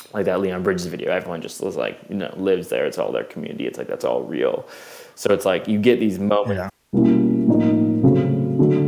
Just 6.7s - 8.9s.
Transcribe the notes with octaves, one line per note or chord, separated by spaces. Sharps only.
B2 G3 A#3 C#4 E4
A2 F3 A#3 D#4
C#3 F#3 A3 C4
D3 F#3 A3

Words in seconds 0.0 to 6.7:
Like that Leon Bridges video, everyone just was like, you know, lives there. It's all their community. It's like that's all real. So it's like you get these moments Yeah.